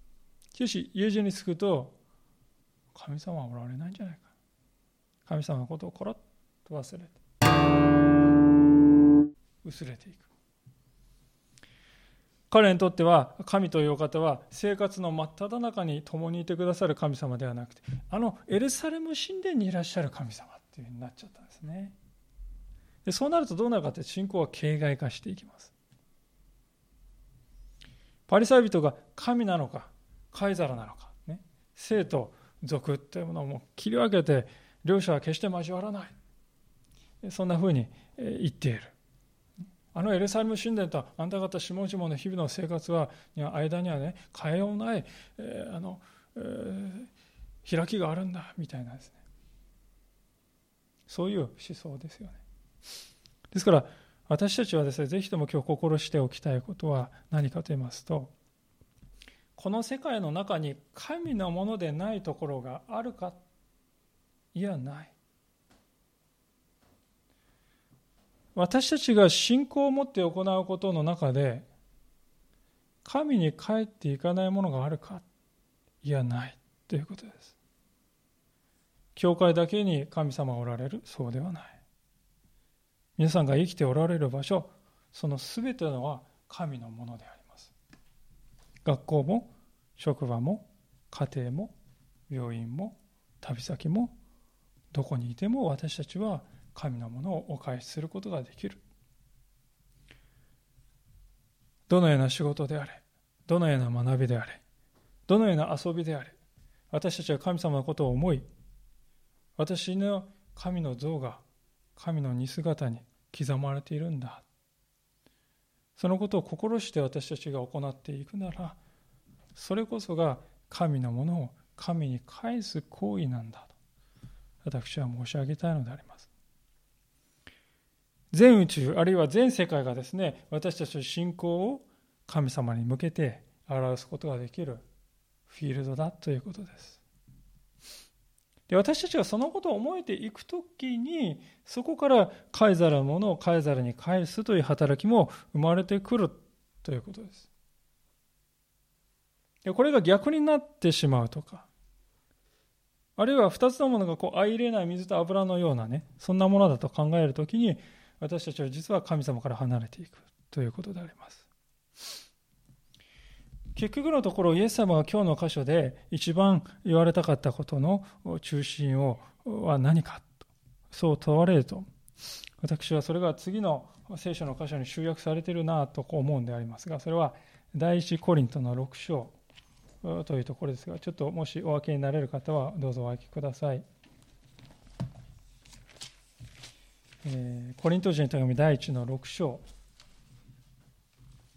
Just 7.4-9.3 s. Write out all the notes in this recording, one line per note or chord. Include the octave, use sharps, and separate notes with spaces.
E2 D3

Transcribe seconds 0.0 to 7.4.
しかし家路に着くと神様はおられないんじゃないか。神様のことをコロッと忘れて